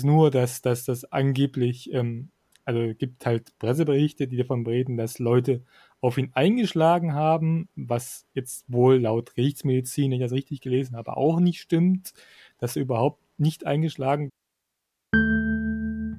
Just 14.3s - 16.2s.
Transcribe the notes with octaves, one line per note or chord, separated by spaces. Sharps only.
D#2 A3 G6